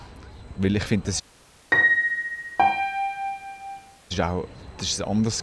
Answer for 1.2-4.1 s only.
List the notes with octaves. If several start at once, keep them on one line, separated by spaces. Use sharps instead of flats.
A#6
G5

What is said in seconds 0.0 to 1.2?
Weil ich finde, das